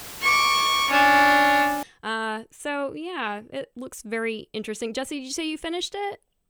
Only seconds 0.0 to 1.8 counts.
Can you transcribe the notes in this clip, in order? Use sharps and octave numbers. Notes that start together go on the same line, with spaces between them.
C#6 D6
C#4 D4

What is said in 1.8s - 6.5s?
Uh, so yeah, it looks very interesting. Jesse, did you say you finished it?